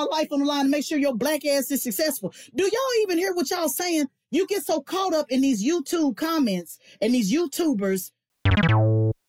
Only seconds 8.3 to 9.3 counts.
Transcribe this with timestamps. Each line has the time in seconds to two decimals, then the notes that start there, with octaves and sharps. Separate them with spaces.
8.45 G2
8.51 F#2
8.57 G#3
8.63 E3
8.69 A2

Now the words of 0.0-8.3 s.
life on the line to make sure your black ass is successful? Do y'all even hear what y'all saying? You get so caught up in these YouTube comments and these YouTubers,